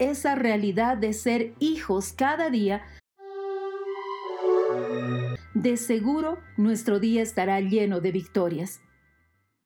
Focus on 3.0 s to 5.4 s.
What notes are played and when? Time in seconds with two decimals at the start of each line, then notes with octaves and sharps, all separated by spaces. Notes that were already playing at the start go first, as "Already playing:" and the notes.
3.16 G4
3.80 B5 C6
4.19 F#4 A4 C#5 D5
4.67 B2 D#6 A#6